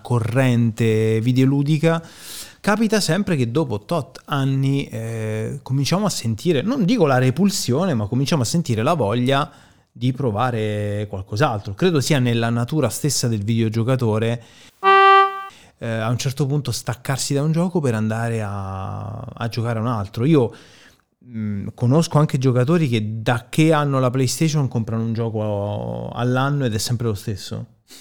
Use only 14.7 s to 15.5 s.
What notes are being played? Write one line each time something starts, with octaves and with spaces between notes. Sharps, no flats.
G4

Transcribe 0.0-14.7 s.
corrente videoludica, capita sempre che dopo tot anni eh, cominciamo a sentire, non dico la repulsione, ma cominciamo a sentire la voglia di provare qualcos'altro. Credo sia nella natura stessa del videogiocatore